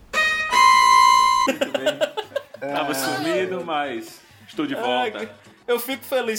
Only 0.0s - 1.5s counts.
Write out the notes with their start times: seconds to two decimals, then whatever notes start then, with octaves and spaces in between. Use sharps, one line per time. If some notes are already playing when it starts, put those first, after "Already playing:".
0.13 D#5
0.51 B5 C6